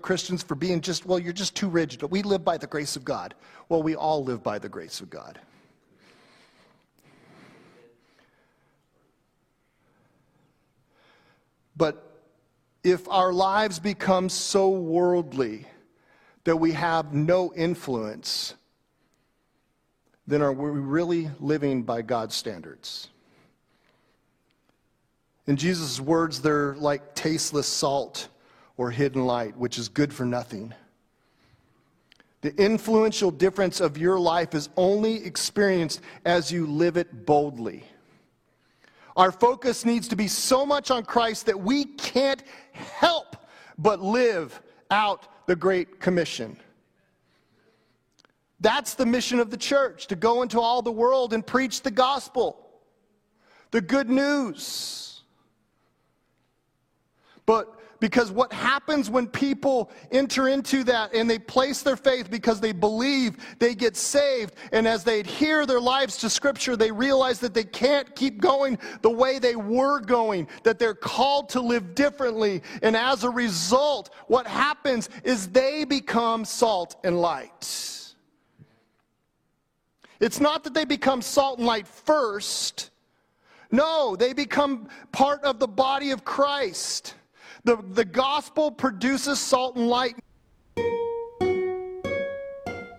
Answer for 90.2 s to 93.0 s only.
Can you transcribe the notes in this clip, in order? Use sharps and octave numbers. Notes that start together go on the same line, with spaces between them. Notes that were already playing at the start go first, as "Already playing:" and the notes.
A#4
F#4
C#5
F5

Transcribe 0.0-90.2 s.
Christians for being just, well, you're just too rigid. We live by the grace of God. Well, we all live by the grace of God. But if our lives become so worldly that we have no influence, then are we really living by God's standards? In Jesus' words, they're like tasteless salt or hidden light, which is good for nothing. The influential difference of your life is only experienced as you live it boldly. Our focus needs to be so much on Christ that we can't help but live out the Great Commission. That's the mission of the church to go into all the world and preach the gospel, the good news. But because what happens when people enter into that and they place their faith because they believe they get saved, and as they adhere their lives to Scripture, they realize that they can't keep going the way they were going, that they're called to live differently. And as a result, what happens is they become salt and light. It's not that they become salt and light first. No, they become part of the body of Christ. The, the gospel produces salt and light,